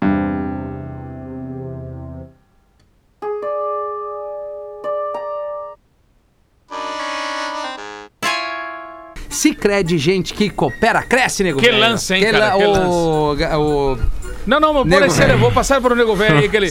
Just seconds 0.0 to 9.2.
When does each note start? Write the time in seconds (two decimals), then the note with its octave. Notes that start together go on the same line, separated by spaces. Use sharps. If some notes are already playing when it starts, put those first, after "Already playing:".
0.02 E2 G2 C3
3.22 G#4
3.42 D5
4.84 D5
5.14 A#5
6.71 F#2 D4 D#4 B5
6.99 C#4
7.64 C4
7.77 G#2
8.23 E4 F4 C#5 G#5